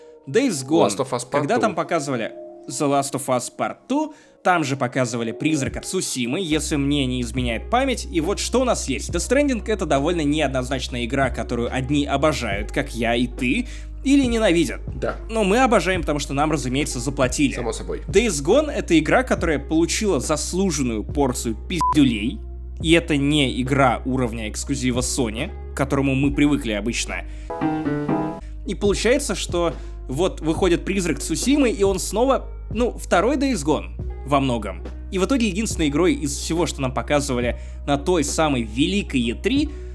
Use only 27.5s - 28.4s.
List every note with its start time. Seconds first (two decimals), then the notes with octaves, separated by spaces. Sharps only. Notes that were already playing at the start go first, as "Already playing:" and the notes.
Already playing: E4 G#4 B4
27.61 D#3
27.85 D3
28.08 D#3 G3 B3 E4 G#4 B4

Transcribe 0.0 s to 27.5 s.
Days Gone, когда 2. там показывали The Last of Us Part 2, там же показывали Призрака Цусимы, если мне не изменяет память. И вот что у нас есть. Death Stranding это довольно неоднозначная игра, которую одни обожают, как я и ты, или ненавидят. Да, Но мы обожаем, потому что нам, разумеется, заплатили. само собой. Days Gone— это игра, которая получила заслуженную порцию пиздюлей. И это не игра уровня эксклюзива Sony, к которому мы привыкли обычно.